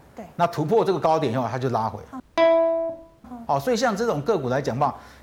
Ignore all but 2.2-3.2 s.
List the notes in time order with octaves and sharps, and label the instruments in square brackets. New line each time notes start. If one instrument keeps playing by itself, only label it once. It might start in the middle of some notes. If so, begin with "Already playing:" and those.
[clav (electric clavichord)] E4